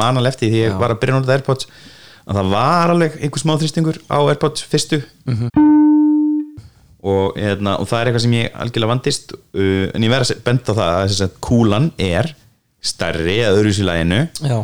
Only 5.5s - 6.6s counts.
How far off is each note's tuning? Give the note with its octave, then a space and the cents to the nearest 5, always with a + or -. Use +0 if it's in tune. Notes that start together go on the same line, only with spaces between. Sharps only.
D4 +45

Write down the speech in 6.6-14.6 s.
Og, hérna, og það er eitthvað sem ég algjörlega vandist uh, en ég verð að benda á það að kúlan er stærri að öðru sér læginu